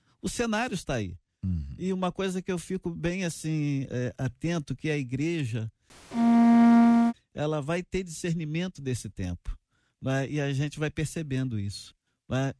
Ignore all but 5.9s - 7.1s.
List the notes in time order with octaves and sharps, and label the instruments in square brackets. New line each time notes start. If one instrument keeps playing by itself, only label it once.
[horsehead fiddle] A#3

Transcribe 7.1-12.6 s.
ela vai ter discernimento desse tempo, né? e a gente vai percebendo isso, né?